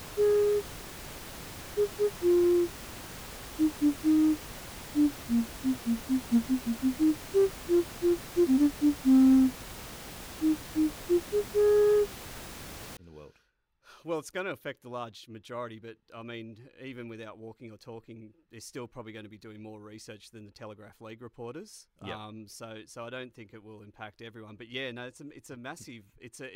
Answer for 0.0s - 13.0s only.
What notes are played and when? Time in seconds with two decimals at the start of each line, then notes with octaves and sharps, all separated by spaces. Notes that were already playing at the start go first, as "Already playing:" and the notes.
0.17 G#4
1.77 G#4
1.99 G#4
2.22 F4
3.59 D#4
3.81 D4
4.04 D#4
4.95 D4
5.29 A#3
5.64 C4
5.86 A#3
6.09 C4
6.31 A#3
6.49 C4
6.66 A#3
6.82 C4
6.99 D#4
7.34 G4
7.69 F4
8.02 F4
8.36 F4
8.48 C4
8.59 D4
8.81 D4
9.05 C4
10.41 D#4
10.75 D#4
11.09 F4
11.32 G#4
11.54 G#4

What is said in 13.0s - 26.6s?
in the world? Well, it's going to affect the large majority, but I mean, even without walking or talking, they're still probably going to be doing more research than the Telegraph League reporters. Yep. Um, so, so I don't think it will impact everyone. But yeah, no, it's a it's a massive, it's a